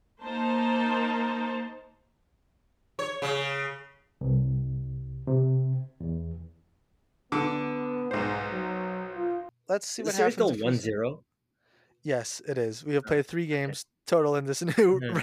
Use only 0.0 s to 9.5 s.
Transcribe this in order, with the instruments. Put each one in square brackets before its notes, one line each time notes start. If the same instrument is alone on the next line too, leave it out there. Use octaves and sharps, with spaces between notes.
[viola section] A#3 D#4 C5 A5
[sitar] C#5
C#3
[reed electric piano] C2
C3
E2
[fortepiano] D3 D6 [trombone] B3
[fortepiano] B1 C5 [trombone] G#2
[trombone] F#3
F4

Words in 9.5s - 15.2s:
Let's see what happens. still if one zero? Yes, it is. We have played three games total in this new Yeah.